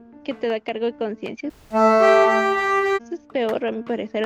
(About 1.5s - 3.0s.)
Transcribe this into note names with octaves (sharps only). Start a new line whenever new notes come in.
A3
G4
G4
G4
G4